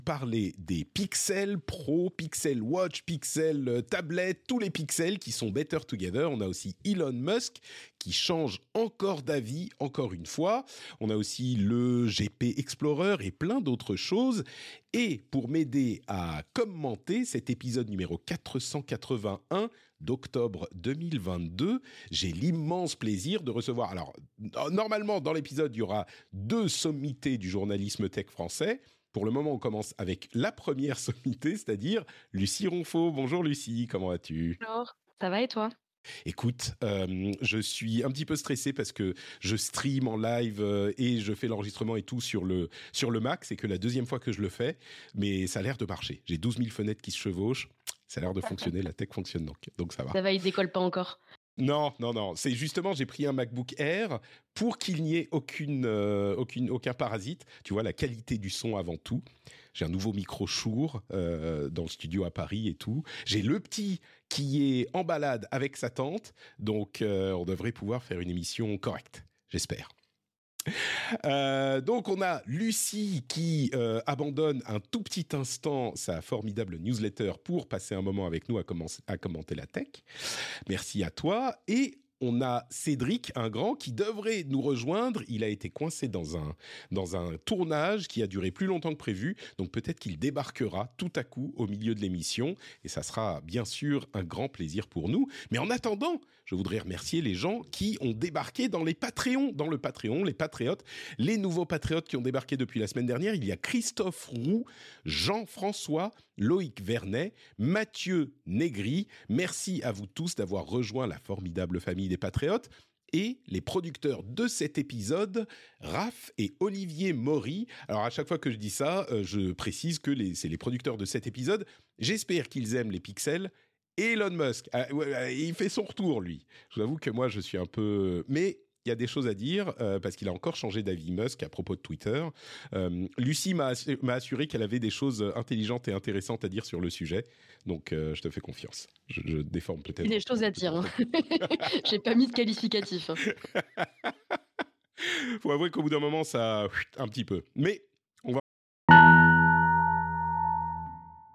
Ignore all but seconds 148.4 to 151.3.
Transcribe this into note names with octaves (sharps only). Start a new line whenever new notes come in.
E2 A5 A#5 F#6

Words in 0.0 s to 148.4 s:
parler des Pixel Pro, Pixel Watch, Pixel euh, Tablet, tous les pixels qui sont better together. On a aussi Elon Musk qui change encore d'avis encore une fois. On a aussi le GP Explorer et plein d'autres choses. Et pour m'aider à commenter cet épisode numéro 481 d'octobre 2022, j'ai l'immense plaisir de recevoir. Alors, normalement, dans l'épisode, il y aura deux sommités du journalisme tech français. Pour le moment, on commence avec la première sommité, c'est-à-dire Lucie Ronfaux. Bonjour Lucie, comment vas-tu? Bonjour, ça va et toi? Écoute, euh, je suis un petit peu stressé parce que je stream en live euh, et je fais l'enregistrement et tout sur le, sur le Mac. C'est que la deuxième fois que je le fais, mais ça a l'air de marcher. J'ai 12 000 fenêtres qui se chevauchent. Ça a l'air de fonctionner. La tech fonctionne donc, donc ça va. Ça va, il décolle pas encore. Non, non, non. C'est justement, j'ai pris un MacBook Air pour qu'il n'y ait aucune, euh, aucune, aucun parasite. Tu vois, la qualité du son avant tout. J'ai un nouveau micro Shure euh, dans le studio à Paris et tout. J'ai le petit qui est en balade avec sa tante, donc euh, on devrait pouvoir faire une émission correcte, j'espère. Euh, donc on a Lucie qui euh, abandonne un tout petit instant sa formidable newsletter pour passer un moment avec nous à, à commenter la tech. Merci à toi et on a Cédric, un grand, qui devrait nous rejoindre. Il a été coincé dans un, dans un tournage qui a duré plus longtemps que prévu. Donc peut-être qu'il débarquera tout à coup au milieu de l'émission. Et ça sera bien sûr un grand plaisir pour nous. Mais en attendant, je voudrais remercier les gens qui ont débarqué dans les Patreons, dans le Patreon, les Patriotes, les nouveaux Patriotes qui ont débarqué depuis la semaine dernière. Il y a Christophe Roux, Jean-François, Loïc Vernet, Mathieu Négri. Merci à vous tous d'avoir rejoint la formidable famille des Patriotes. Et les producteurs de cet épisode, Raph et Olivier Maury. Alors à chaque fois que je dis ça, euh, je précise que c'est les producteurs de cet épisode. J'espère qu'ils aiment les pixels. Elon Musk, ah, il fait son retour lui. Je vous avoue que moi je suis un peu, mais il y a des choses à dire euh, parce qu'il a encore changé d'avis Musk à propos de Twitter. Euh, Lucie m'a assu- m'a assuré qu'elle avait des choses intelligentes et intéressantes à dire sur le sujet, donc euh, je te fais confiance. Je, je déforme peut-être. Il y a des choses à dire. hein. J'ai pas mis de qualificatif. hein. faut avouer qu'au bout d'un moment, ça un petit peu. Mais on va